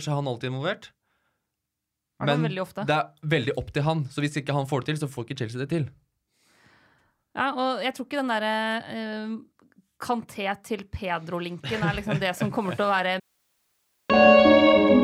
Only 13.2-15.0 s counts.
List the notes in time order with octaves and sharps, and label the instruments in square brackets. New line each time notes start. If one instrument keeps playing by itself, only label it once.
[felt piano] A3 D5 F#5 [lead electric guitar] C#5
[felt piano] D#4
G#3
G#3 B3 C4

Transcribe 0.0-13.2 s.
så er han alltid involvert. Er det veldig ofte? det er veldig opp til han. Så hvis ikke han får det til, så får ikke Chelsea det til. Ja, og jeg tror ikke den derre uh, Kanté til Pedro-linken er liksom det som kommer til å være